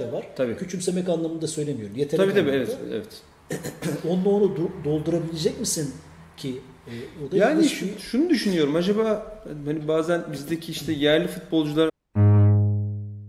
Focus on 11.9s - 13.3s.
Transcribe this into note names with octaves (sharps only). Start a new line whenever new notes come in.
G#2